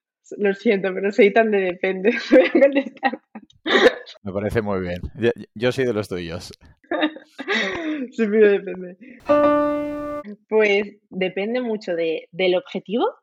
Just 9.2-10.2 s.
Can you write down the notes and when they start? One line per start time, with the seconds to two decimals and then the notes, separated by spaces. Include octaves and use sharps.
9.29 D4
9.43 D4